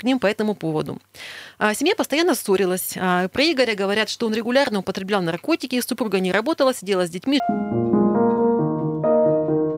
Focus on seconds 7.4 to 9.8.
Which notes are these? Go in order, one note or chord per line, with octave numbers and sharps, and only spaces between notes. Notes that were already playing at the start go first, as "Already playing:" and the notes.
Already playing: F5
G#3
A#2
G#3
A#3
A#3
D#3
D#3
A#3 D#5
D#3
D#3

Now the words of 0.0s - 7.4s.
ним по этому поводу. А, семья постоянно ссорилась. А, про Игоря говорят, что он регулярно употреблял наркотики, супруга не работала, сидела с детьми,